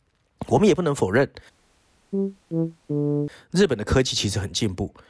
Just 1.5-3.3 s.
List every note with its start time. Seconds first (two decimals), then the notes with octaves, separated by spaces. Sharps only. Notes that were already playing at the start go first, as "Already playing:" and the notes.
2.13 G3
2.52 E3
2.90 D3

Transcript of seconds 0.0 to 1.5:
我们也不能否认，